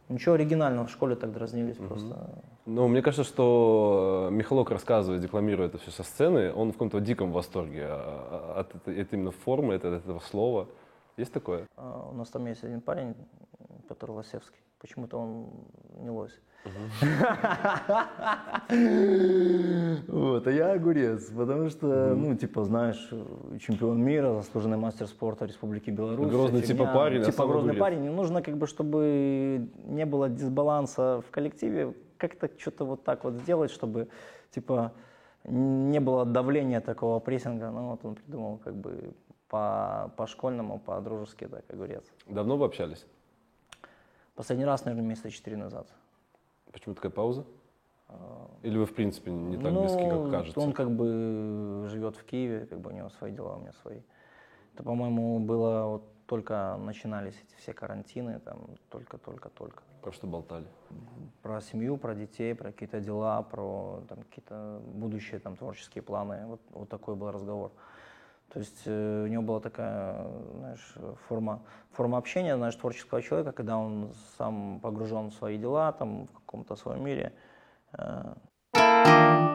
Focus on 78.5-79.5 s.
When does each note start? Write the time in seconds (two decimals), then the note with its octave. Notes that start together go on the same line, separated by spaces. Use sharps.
78.75 A#3 E4 A4 A5 D7
79.05 D#3 E3 D4 F4 D#5 G5 D6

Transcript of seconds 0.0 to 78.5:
Ничего оригинального, в школе так дразнились просто. Ну, мне кажется, что э, Михалок рассказывает, декламирует это все со сцены, он в каком-то диком восторге а, а, от, этой- от именно формы, от, от этого слова. Есть такое? А, У нас там есть один парень, Петр Лосевский. Почему-то он не лось. Вот, а я огурец, потому что, ну, типа, знаешь, чемпион мира, заслуженный мастер спорта Республики Беларусь. Грозный типа парень, Типа грозный парень. И нужно, как бы, чтобы не было дисбаланса в коллективе, как-то что-то вот так вот сделать, чтобы, типа, не было давления такого прессинга. Ну, вот он придумал, как бы, по, по-школьному, по-дружески, так, огурец. Давно вы общались? Последний раз, наверное, месяца четыре назад. Почему такая пауза? Или вы, в принципе, не так ну, близки, как кажется? Он как бы живет в Киеве, как бы у него свои дела, у меня свои. Это, по-моему, было вот только начинались эти все карантины, там только-только-только. Про что болтали? Про семью, про детей, про какие-то дела, про там, какие-то будущие там, творческие планы. Вот, вот такой был разговор. То есть э, у него была такая, знаешь, форма, форма общения, знаешь, творческого человека, когда он сам погружен в свои дела, там, в каком-то своем мире. Э,